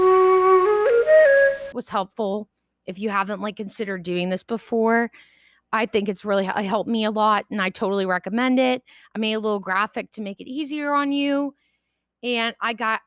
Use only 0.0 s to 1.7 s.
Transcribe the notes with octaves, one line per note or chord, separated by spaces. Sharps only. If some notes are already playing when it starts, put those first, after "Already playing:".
Already playing: F#4
G#4
C#5
A#4
D#5
C#5